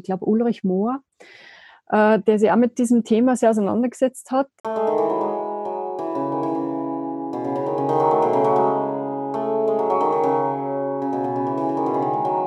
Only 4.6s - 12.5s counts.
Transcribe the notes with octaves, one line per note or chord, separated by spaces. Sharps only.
A3
G#3
D#3
E3
F#3
G#3
F#3
E3
C#3
D#3
E3
C#3
B2
C#3
C#3
D#3
C#3
D#3
F#3
A3
B2
C#3
F#3
G#3
A3
G#3
F#3
F#3
D#3
D#3
C#3
C#3
B2
B2
C#3
E3
E3
E3
D#3
B2
C#3
D#3
G#3
F#3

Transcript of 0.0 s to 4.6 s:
Ich glaube Ulrich Mohr äh, der sich auch mit diesem Thema sehr auseinandergesetzt hat.